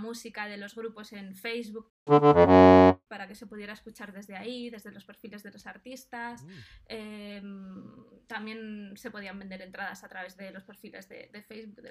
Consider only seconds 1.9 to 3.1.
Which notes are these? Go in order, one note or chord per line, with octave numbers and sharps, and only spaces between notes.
D3
D3
F2
F#2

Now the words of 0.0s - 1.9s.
música de los grupos en Facebook